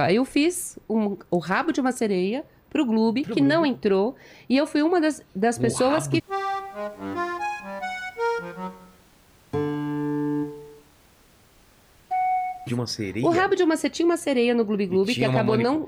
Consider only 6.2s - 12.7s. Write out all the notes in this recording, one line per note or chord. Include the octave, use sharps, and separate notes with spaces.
G4
G#3
G2
F4
G#5
G3
F#5
A#4
F3
F#3
D3
F#5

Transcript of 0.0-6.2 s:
Aí eu fiz um- o rabo de uma sereia pro Gloob, que não entrou. E eu fui uma das, das O pessoas rabo que.